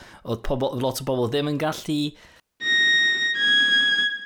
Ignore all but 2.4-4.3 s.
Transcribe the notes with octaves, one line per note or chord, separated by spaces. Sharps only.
A#6
G#6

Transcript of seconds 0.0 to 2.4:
oedd pobl, lot o bobl ddim yn gallu